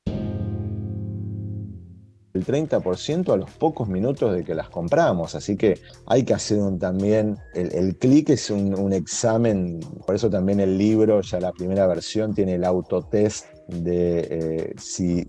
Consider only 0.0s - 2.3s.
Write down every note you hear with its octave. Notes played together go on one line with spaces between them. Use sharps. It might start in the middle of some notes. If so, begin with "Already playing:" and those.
F2 G#2 C3 F3